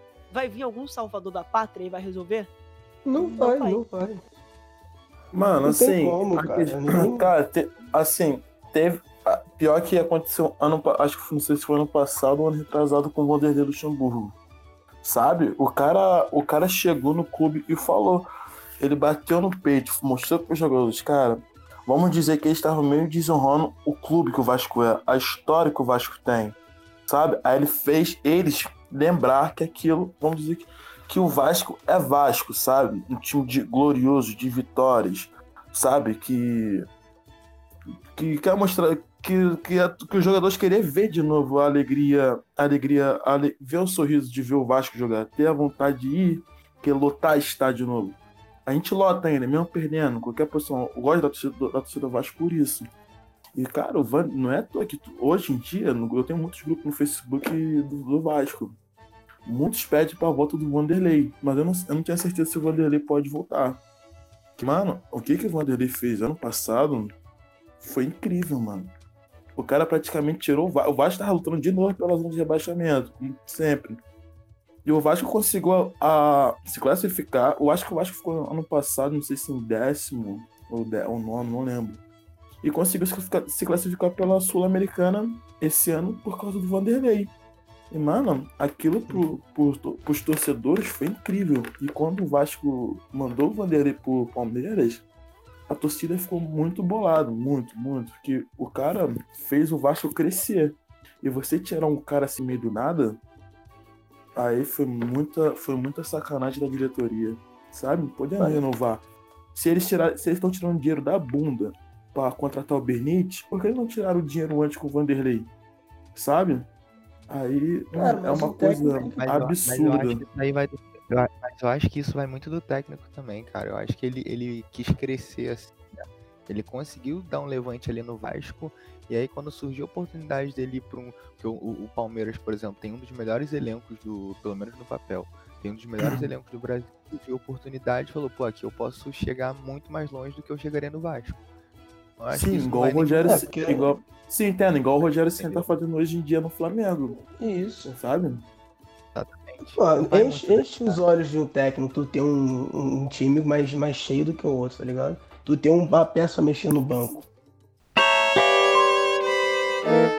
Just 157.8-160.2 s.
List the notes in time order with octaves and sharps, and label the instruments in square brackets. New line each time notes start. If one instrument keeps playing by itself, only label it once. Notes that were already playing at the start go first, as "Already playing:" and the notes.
[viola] C#5 [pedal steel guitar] E5 A5 A#5 [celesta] C#6 G6
[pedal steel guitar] G4 B4 D5 [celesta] E5 F5 G#5
[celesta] C6
[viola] C5 B5
[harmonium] E3 A#3 [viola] D#4 A4 [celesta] D#5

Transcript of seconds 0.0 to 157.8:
vai vir algum salvador da pátria e vai resolver? Não Não vai, vai. não vai. Mano, Não tem assim. como, cara, ninguém- cara, te- assim, teve. a- Pior que aconteceu ano acho que não sei se foi ano passado ou ano retrasado com o Vanderlei Luxemburgo. Sabe? O cara, o cara chegou no clube e falou. Ele bateu no peito, mostrou para os jogadores, cara. Vamos dizer que eles estavam meio desonrando o clube que o Vasco é, a história que o Vasco tem. Sabe? Aí ele fez eles lembrar que aquilo, vamos dizer que, que o Vasco é Vasco, sabe? Um time de, glorioso, de vitórias, sabe? Que que quer mostrar que, que, a- que os jogadores querem ver de novo a alegria, a alegria, a ver o sorriso de ver o Vasco jogar, ter a vontade de ir, que lotar estádio de novo. A gente lota ainda, mesmo perdendo, qualquer posição. Eu gosto da torcida, da torcida do Vasco por isso. E, cara, o Van, não é que tu- hoje em dia, eu tenho muitos grupos no Facebook do, do Vasco. Muitos pedem pra volta do Vanderlei, mas eu não, eu não tenho certeza se o Vanderlei pode voltar. Mano, o que, que o Vanderlei fez ano passado foi incrível, mano. O cara praticamente tirou o Vasco. O Vasco tava lutando de novo pela zona de rebaixamento, sempre. E o Vasco conseguiu a, a se classificar. Eu acho que o Vasco ficou ano passado, não sei se em décimo ou, de, ou nono, não lembro. E conseguiu se classificar, se classificar pela Sul-Americana esse ano por causa do Vanderlei. E, mano, aquilo pro, pro, pros torcedores foi incrível. E quando o Vasco mandou o Vanderlei pro Palmeiras, a torcida ficou muito bolada, muito, muito. Porque o cara fez o Vasco crescer. E você tirar um cara assim meio do nada, aí foi muita, foi muita sacanagem da diretoria. Sabe? Vai. renovar. Se eles tirar, se eles estão tirando dinheiro da bunda pra contratar o Benítez, por que eles não tiraram o dinheiro antes com o Vanderlei? Sabe? Aí Cara, é uma coisa que- Mas eu- mas absurda. vai mas eu acho que isso vai muito do técnico também, cara. Eu acho que ele, ele quis crescer assim. Ele conseguiu dar um levante ali no Vasco. E aí, quando surgiu a oportunidade dele ir para um. Que o, o- Palmeiras, por exemplo, tem um dos melhores elencos do. Pelo menos no papel. Tem um dos melhores elencos do Brasil. Viu a oportunidade e falou, pô, aqui eu posso chegar muito mais longe do que eu chegaria no Vasco. Sim, igual o nem- Rogério. É, porque- igual... Sim, entendo, igual o Rogério Senna tá fazendo hoje em dia no Flamengo. Isso. Sabe? Exatamente. Pô, enche, enche os olhos de um técnico, tu tem um, um time mais, mais cheio do que o outro, tá ligado? Tu tem uma peça mexendo no banco.